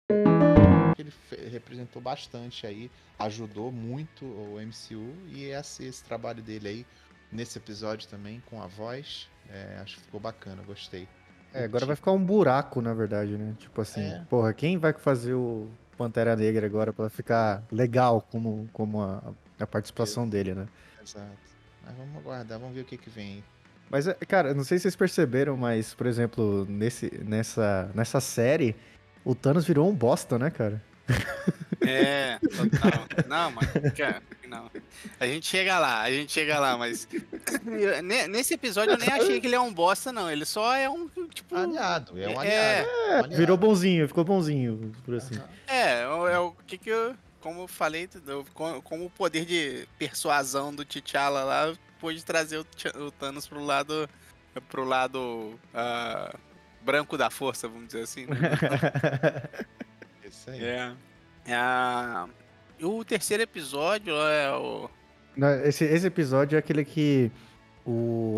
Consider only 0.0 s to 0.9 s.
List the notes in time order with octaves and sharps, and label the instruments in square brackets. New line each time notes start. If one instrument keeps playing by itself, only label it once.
[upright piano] G#3
E3
D4
[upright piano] G#1 [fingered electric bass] G#2
[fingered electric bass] F#2
[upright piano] E3